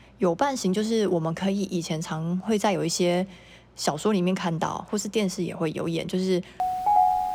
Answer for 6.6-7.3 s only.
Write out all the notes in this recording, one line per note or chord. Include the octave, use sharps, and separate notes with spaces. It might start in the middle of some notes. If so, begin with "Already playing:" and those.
Already playing: F#5
G#5
F#5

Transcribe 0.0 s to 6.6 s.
有伴型就是我们可以以前常会在有一些小说里面看到，或是电视也会有演，就是。